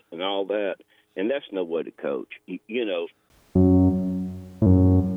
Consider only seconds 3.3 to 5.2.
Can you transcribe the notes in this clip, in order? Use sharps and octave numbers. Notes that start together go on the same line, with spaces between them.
F#2
A2
F#2